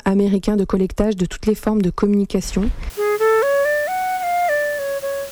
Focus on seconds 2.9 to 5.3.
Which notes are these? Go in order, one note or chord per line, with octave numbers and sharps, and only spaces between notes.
G#4
A4
C#5
D5
F#5
F#5
F5
D5
C#5
C#5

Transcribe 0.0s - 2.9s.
américain de collectage de toutes les formes de communication.